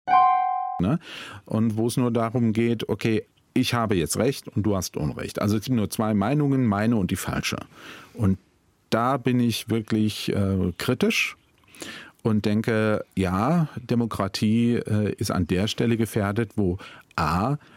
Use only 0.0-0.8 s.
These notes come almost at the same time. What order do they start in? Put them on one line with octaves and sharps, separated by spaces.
F#5 G5 C6